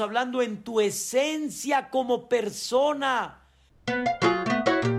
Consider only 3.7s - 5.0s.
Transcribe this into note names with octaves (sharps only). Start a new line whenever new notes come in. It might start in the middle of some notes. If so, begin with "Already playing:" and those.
B3
F5
F#3 F4 G#4
A3 B3
E4 F#4 C#5
A#2 G4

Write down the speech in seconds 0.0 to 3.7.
hablando en tu esencia como persona,